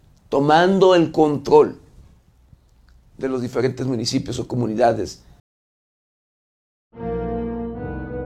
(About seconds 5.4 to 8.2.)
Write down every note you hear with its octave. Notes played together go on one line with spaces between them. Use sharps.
B1 F3 A#3
F1 C2 D#3 B3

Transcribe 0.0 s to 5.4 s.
tomando el control de los diferentes municipios o comunidades